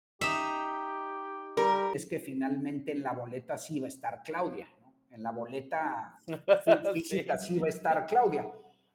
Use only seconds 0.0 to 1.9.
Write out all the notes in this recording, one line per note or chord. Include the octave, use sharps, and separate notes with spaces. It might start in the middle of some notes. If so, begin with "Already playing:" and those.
D#4 G4 E5
G3 A#4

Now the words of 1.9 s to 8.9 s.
es que finalmente en la boleta sí va a estar Claudia, en la boleta física sí va a estar Claudia